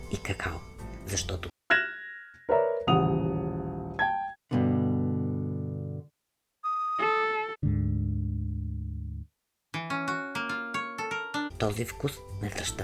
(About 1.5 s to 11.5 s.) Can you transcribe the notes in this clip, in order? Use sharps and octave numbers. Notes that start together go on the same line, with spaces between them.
F6 F#6 G#6 A#6 E7
A#4 B4 C#5 D5 E5 A#5
D#1 A1 C#3 F#5 D#6 F7
G5 A5 G#6
G2 B2 D3
D#6
A4
D2 G#2 D3
E3
C#4
F#4
A#3
F4
C#5
A4
A#4
D4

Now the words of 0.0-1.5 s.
и какао, защото